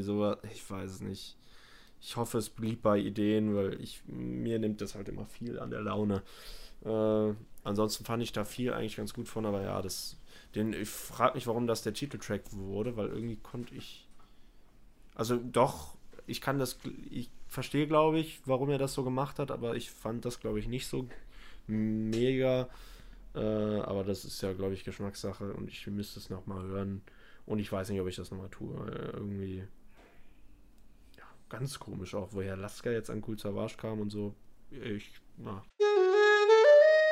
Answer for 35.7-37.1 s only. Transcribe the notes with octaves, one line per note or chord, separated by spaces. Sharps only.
G#4
F#4
G#4
A4
D5
D#5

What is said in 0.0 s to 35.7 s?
sowas. Ich weiß es nicht. Ich hoffe, es blieb bei Ideen, weil ich mir nimmt das halt immer viel an der Laune. Äh, ansonsten fand ich da viel eigentlich ganz gut von, aber ja, das, den, ich frage mich, warum das der Titeltrack wurde, weil irgendwie konnte ich, also doch, ich kann das, ich verstehe, glaube ich, warum er das so gemacht hat, aber ich fand das, glaube ich, nicht so mega. Äh, aber das ist ja, glaube ich, Geschmackssache und ich müsste es nochmal hören. Und ich weiß nicht, ob ich das nochmal tue. weil Irgendwie. Ja, ganz komisch auch, woher Lasker jetzt an Cool Savage kam und so. Ich, na,